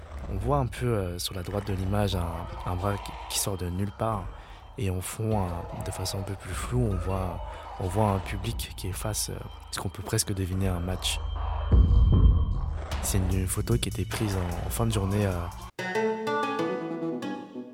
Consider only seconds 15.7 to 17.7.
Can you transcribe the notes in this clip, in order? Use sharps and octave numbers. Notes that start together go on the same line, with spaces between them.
F#3
A3
D4
C#4
E3 B3
F#3
E3
E3
E3
B2
G2 C#4
B2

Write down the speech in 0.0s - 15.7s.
On voit un peu sur la droite de l'image un, bras qui, sort de nulle part. Et en fond, de façon un peu plus floue, on voit, on voit un public qui est face, ce qu'on peut presque deviner un match. C'est une photo qui était prise en, fin de journée à